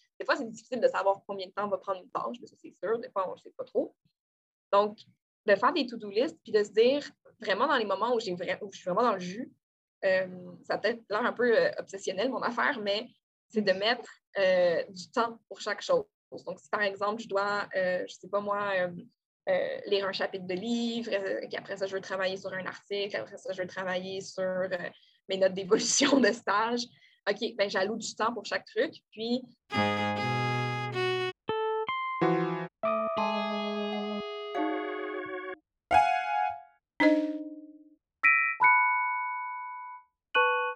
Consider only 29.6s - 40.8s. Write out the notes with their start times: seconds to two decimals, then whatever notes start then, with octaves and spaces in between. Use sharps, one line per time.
29.70 G#2 G#4
30.16 B2 G#4
30.93 F#4
31.49 A4
31.89 C6
32.21 E3 F3 F#4
32.83 A3 E5 D6 D#6
33.17 G#3 G#4 A4 A5 C6
33.93 F#5
34.55 D#4 F#4 C#5 D5 F5
35.91 F5 F#5 G#5
37.00 D4 D#4 C5 D#5
38.23 E6 A#6 B6 D7 D#7
38.60 A5 B5 F#6 C#7
40.35 B4 A5 C#6 F#6 D#7 F#7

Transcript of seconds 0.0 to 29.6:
Des fois, c'est difficile de savoir combien de temps va prendre une tâche, mais ça, c'est sûr. Des fois, on ne sait pas trop. Donc, de faire des to-do list, puis de se dire, vraiment dans les moments où, j'ai où je suis vraiment dans le jus, euh, ça peut-être l'air un peu euh, obsessionnel, mon affaire, mais c'est de mettre euh, du temps pour chaque chose. Donc, si par exemple, je dois, je ne sais pas moi, lire un chapitre de livre, qu'après ça, je veux travailler sur un article, après ça, je veux travailler sur mes notes d'évolution de stage, OK, ben j'alloue du temps pour chaque truc. Puis,